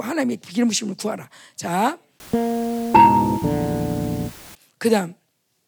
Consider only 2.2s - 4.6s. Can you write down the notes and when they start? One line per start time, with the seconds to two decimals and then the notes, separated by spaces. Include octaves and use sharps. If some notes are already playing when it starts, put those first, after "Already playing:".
2.33 A#3
2.94 C#2 G#2 B2 E4 A5 A#5
3.42 A#1 E2 D3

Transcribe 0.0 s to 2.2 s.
하나님의 기름부심을 구하라. 자,